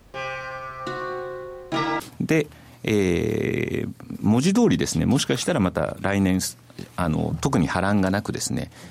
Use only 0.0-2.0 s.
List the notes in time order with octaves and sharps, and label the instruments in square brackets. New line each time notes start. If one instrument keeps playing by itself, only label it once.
[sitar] C3
[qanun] F#4
[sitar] D3 A#3 E5 [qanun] E4 A#4 A#5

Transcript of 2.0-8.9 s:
でえー、文字通りですね、もしかしたらまた来年、あの特に波乱がなくですね、